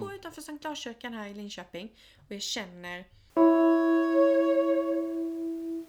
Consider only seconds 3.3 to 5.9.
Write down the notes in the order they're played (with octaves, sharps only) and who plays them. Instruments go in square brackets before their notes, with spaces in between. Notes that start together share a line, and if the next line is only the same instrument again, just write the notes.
[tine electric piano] E4 [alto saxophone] C#5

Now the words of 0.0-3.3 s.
går utanför Sankt Lars-kyrkan här i Linköping och jag känner